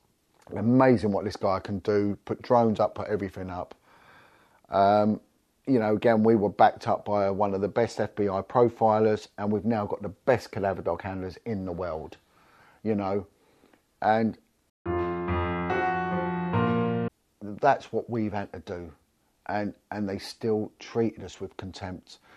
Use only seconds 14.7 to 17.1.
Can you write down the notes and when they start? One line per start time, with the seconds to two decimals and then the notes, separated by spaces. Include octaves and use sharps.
14.86 F2 F4
15.28 F2
15.70 F3 F#4
16.11 F3
16.53 A#2 A#4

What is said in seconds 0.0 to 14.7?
Amazing what this guy can do. Put drones up. Put everything up. Um, you know, again, we were backed up by one of the best FBI profilers, and we've now got the best cadaver dog handlers in the world you know, and